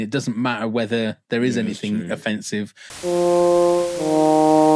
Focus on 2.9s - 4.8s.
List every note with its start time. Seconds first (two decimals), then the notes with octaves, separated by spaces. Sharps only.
3.05 F3
3.99 D#3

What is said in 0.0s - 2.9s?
It doesn't matter whether there is Yeah, anything offensive.